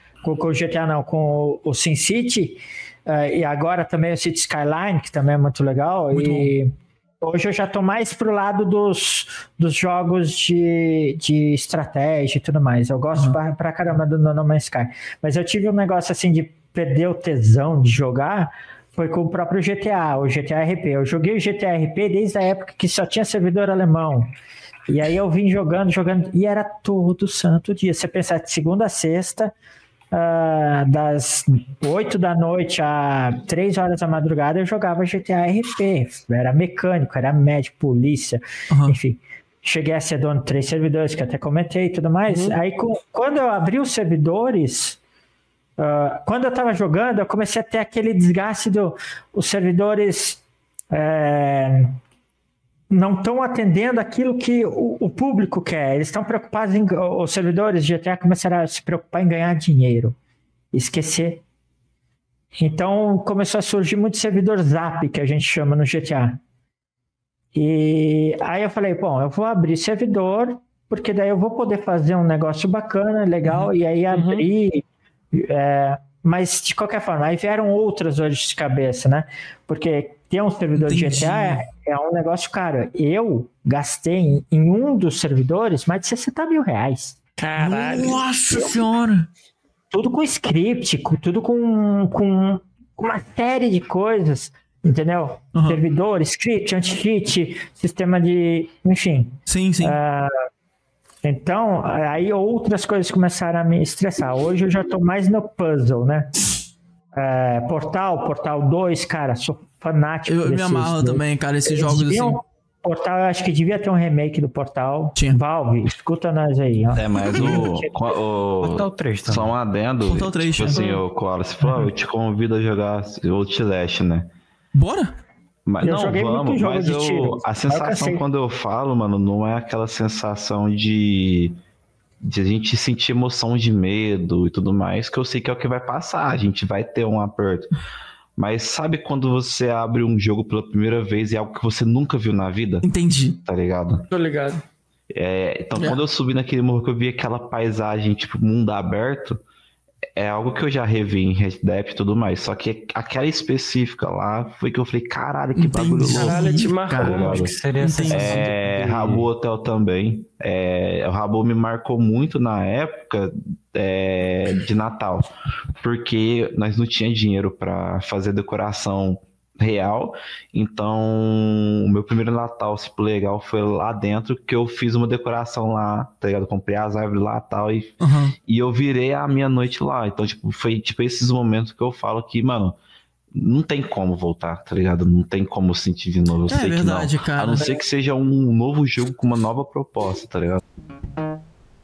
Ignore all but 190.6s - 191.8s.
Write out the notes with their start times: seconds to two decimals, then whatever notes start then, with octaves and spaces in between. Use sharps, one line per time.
190.78 D#3
190.89 C#3
191.03 C#3
191.17 D#3